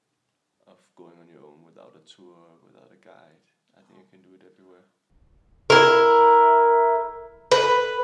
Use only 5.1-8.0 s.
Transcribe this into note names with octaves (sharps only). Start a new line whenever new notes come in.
E4 A#4
B4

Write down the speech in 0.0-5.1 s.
of going on your own without a tour, without a guide. I think you can do it everywhere.